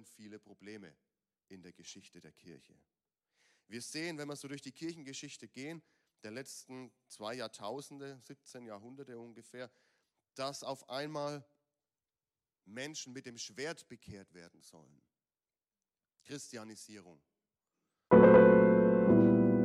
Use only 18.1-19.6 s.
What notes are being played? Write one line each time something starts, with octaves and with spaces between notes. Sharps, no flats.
A#2 F#3 A3 C4 B4
C5
B4
A#2 G3 B3 E4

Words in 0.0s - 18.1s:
viele Probleme in der Geschichte der Kirche. Wir sehen, wenn wir so durch die Kirchengeschichte gehen, der letzten zwei Jahrtausende, 17 Jahrhunderte ungefähr, dass auf einmal Menschen mit dem Schwert bekehrt werden sollen. Christianisierung.